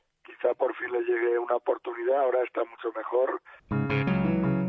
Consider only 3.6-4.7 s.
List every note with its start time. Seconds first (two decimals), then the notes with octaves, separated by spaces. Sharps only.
3.71 G#2 C#3
3.89 G#2 C#3
4.07 C#2 F#3
4.24 E3
4.43 C#3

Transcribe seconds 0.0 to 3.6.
Quizá por fin le llegue una oportunidad. Ahora está mucho mejor.